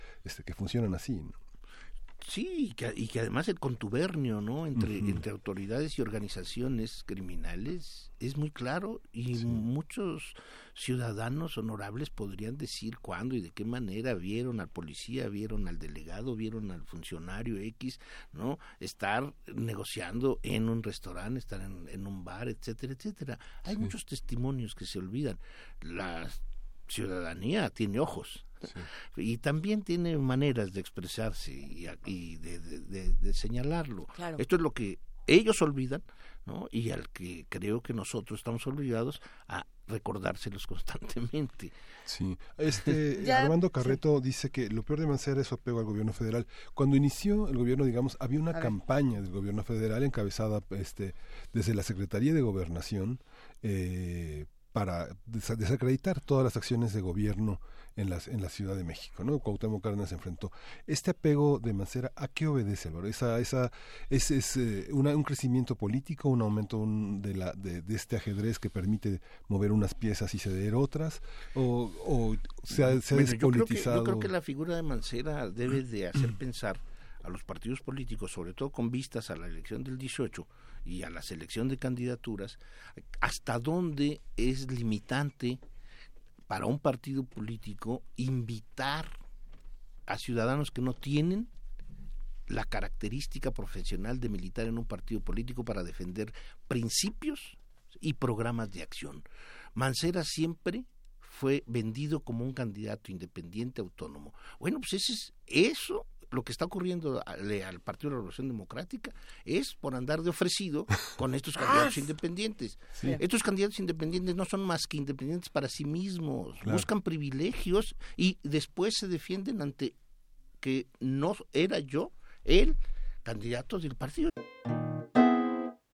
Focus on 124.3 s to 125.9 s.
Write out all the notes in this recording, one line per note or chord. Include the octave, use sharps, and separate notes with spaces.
C5
A#2 D#3
B3 C4 E4 G#4 C5 E5